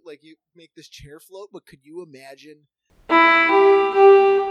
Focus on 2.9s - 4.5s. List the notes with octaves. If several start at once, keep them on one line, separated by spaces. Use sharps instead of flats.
E4
G4
G4